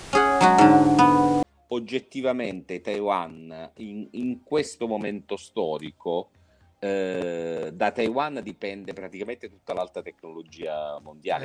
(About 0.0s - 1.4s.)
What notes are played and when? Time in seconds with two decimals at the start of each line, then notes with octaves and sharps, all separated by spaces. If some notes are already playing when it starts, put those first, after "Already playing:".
0.13 C#4 G#4 F#5
0.41 F#3 G#3 F#4
0.58 G#2 D3
0.99 B3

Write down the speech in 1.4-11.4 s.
oggettivamente Taiwan in, in questo momento storico eh, da Taiwan dipende praticamente tutta l'alta tecnologia mondiale.